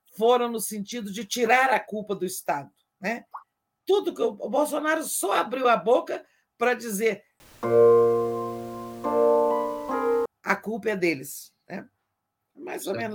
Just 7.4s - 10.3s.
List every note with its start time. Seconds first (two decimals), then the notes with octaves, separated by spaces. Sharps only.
7.63 A#2 C5
9.04 A#3 D4 A4 C5
9.50 B5
9.89 C4 G#4 A#4